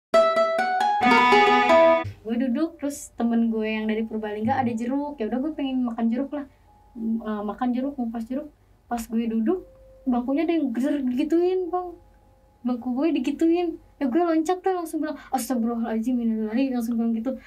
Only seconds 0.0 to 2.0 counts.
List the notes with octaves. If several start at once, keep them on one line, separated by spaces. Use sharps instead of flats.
E5
E5
F#5
G#5
B3 F#5
A#4
B4
G#4
G#4
E4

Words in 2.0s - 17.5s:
gue duduk terus temen gue yang dari Purbalingga ada jeruk. Ya udah gue pengen makan jeruk lah. Eh, makan jeruk ngupas jeruk. Pas gue duduk bangkunya ada yang geser digituin bang bangku gue digituin. Ya gue loncat tuh langsung bilang astagfirullahaladzim innalillahi langsung bilang gitu.